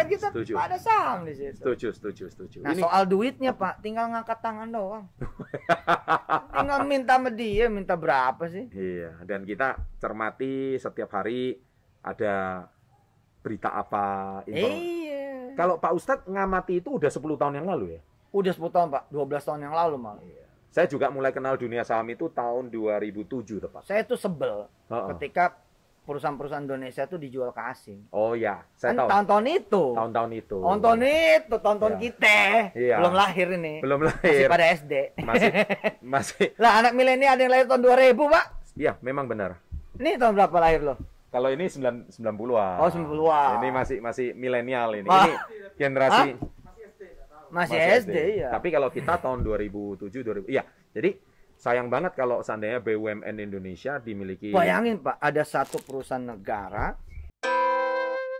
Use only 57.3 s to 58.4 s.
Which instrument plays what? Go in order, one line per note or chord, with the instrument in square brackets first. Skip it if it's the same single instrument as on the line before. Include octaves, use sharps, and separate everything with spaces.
[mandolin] B3 E4 G5 [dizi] C5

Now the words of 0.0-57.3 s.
kita Setuju. ada saham di situ. Setuju, setuju, setuju. Nah Ini soal duitnya Pak, tinggal ngangkat tangan doang. tinggal minta sama dia, minta berapa sih? Iya, dan kita cermati setiap hari ada berita apa info. Iya. Kalau Pak Ustadz ngamati itu udah 10 tahun yang lalu ya. Udah 10 tahun Pak, 12 tahun yang lalu malah. Saya juga mulai kenal dunia saham itu tahun 2007 tepat. Saya tuh sebel Heeh. ketika perusahaan-perusahaan Indonesia tuh dijual ke asing. Oh ya, saya Kan tahu. tahun-tahun itu. Tahun-tahun itu. Tahun-tahun itu, tahun-tahun Iya. kita. Iya. Belum lahir ini. Belum Masih lahir. pada SD. Masih masih lah anak milenial ada yang lahir tahun 2000, Pak. Iya, memang benar. Ini tahun berapa lahir lo? Kalau ini 9 90-an. Oh, 90-an. Ini masih masih milenial ini. Wah. Ini generasi Masih, SD, ya. Tapi kalau kita tahun 2007 2000 iya. Jadi sayang banget kalau seandainya BUMN Indonesia dimiliki Bayangin Pak, ada satu perusahaan negara